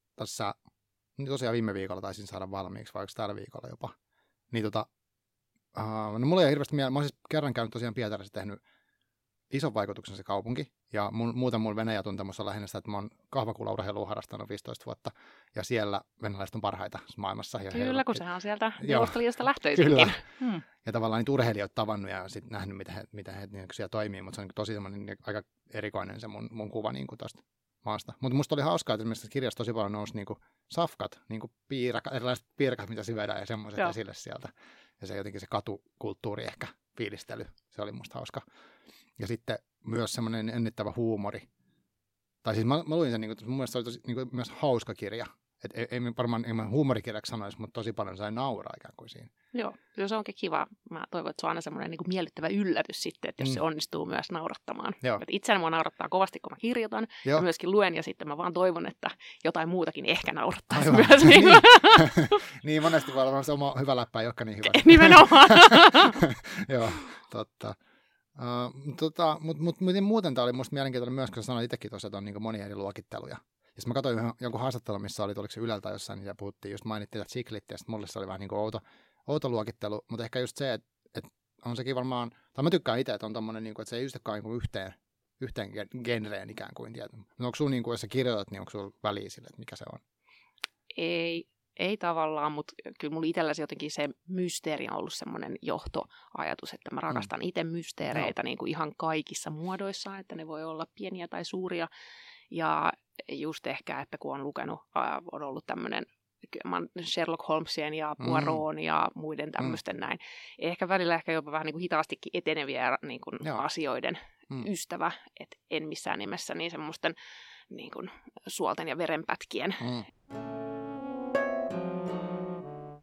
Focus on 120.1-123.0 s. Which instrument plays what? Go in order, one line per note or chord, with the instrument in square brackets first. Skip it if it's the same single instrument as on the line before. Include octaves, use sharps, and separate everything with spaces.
[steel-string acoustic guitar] A#2 D3 A3 [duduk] C#4
[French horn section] A#2 B3 C4
[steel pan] C#5 [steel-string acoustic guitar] D#5 E5
[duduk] F3 [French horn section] F#3 [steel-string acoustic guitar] G#3 C4 F4
[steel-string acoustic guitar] A3 D#4 F#4
[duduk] D3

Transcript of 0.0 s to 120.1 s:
tässä, niin tosiaan viime viikolla taisin saada valmiiksi, vai tällä viikolla jopa. Niin tota, uh, no mulla ei hirveästi mieleen, mä olen siis kerran käynyt tosiaan Pietarissa tehnyt ison vaikutuksen se kaupunki. Ja mun, muuten mun Venäjä-tuntemus on lähinnä sitä, että mä oon kahvakulaurheilua harrastanut 15 vuotta. Ja siellä venäläiset on parhaita maailmassa. Ja kyllä, he, kun sehän on sieltä Neuvostoliitosta lähtöisinkin. Kyllä. Hmm. Ja tavallaan niitä urheilijoita tavannut ja sitten nähnyt, miten he, miten he niin siellä toimii. Mutta se on tosi semmoinen niin aika erikoinen se mun, mun kuva niin tuosta maasta. Mutta musta oli hauskaa, että esimerkiksi kirjassa tosi paljon nousi niin kuin safkat, niin kuin piiraka, erilaiset piirakat, mitä syvedään ja semmoiset esille sieltä. Ja se jotenkin se katukulttuuri ehkä fiilistely, se oli musta hauska. Ja sitten myös semmoinen ennittävä huumori. Tai siis mä, mä luin sen, niin kuin, mun mielestä se oli tosi, niin kuin, myös hauska kirja. Et ei, ei varmaan ei mä huumorikirjaksi sanoisi, mutta tosi paljon sai nauraa ikään kuin siinä. Joo, se onkin kiva. Mä toivon, että se on aina semmoinen niin miellyttävä yllätys sitten, että jos mm. se onnistuu myös naurattamaan. Itseäni mua naurattaa kovasti, kun mä kirjoitan Joo. ja myöskin luen, ja sitten mä vaan toivon, että jotain muutakin ehkä naurattaisi Aivan. myös. Niin, niin monesti voi olla se oma hyvä läppä, ei niin hyvä. Nimenomaan. Joo, totta. Uh, tota, Mutta mut, mut, muuten tämä oli minusta mielenkiintoinen myös, kun sanoit itsekin tuossa, että on niin monia eri luokitteluja. Ja sitten mä katsoin jonkun haastattelun, missä oli, oliko se Yleltä jossain, niin puhuttiin, just mainittiin että siklitti, ja sitten mulle se oli vähän niin kuin outo, outo luokittelu, mutta ehkä just se, että, että on sekin varmaan, tai mä tykkään itse, että on tommonen, niin kuin, että se ei ystäkään niin yhteen yhteen genreen ikään kuin tietyn. No onko sulla, niin kuin, jos sä kirjoitat, niin onko sulla väliä sille, että mikä se on? Ei, ei tavallaan, mutta kyllä mulla itselläsi jotenkin se mysteeri on ollut semmoinen johtoajatus, että mä mm. rakastan mm. itse mysteereitä no. niin kuin ihan kaikissa muodoissa, että ne voi olla pieniä tai suuria. Ja just ehkä, että kun on lukenut, on ollut tämmöinen Sherlock Holmesien ja. Poirot mm. ja muiden tämmöisten mm. näin. Ehkä välillä ehkä jopa vähän niin kuin hitaastikin eteneviä niin kuin asioiden mm. ystävä, että en missään nimessä niin semmoisten niin kuin, suolten ja verenpätkien, mm.